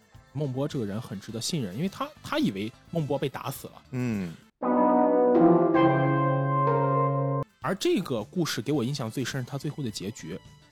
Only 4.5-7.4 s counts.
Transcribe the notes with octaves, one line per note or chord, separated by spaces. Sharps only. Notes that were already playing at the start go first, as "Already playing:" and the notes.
F#3 B3 D4 D#4
E3 F3 E4 F4 G4
C#3 E4 C5 G5 C6
A#4